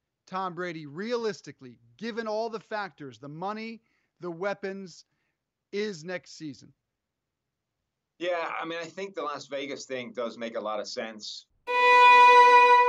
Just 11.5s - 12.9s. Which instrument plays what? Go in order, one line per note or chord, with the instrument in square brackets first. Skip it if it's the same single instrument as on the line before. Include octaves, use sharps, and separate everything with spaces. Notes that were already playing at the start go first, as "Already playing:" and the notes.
[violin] B4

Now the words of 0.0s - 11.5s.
Tom Brady, realistically, given all the factors, the money, the weapons, is next season? Yeah, I mean, I think the Las Vegas thing does make a lot of sense